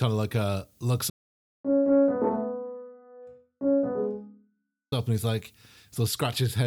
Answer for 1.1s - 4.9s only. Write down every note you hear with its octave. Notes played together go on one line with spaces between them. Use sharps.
C#4
C#4
B3
A3
B3
C#4
B3
G#3